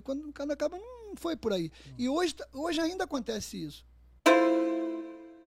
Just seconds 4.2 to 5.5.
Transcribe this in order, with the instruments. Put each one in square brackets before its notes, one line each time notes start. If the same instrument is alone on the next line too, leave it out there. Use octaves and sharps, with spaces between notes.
[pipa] A3 E4 F4 C5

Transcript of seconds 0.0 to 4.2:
E quando, quando acaba, não foi por aí. E hoje, hoje ainda acontece isso.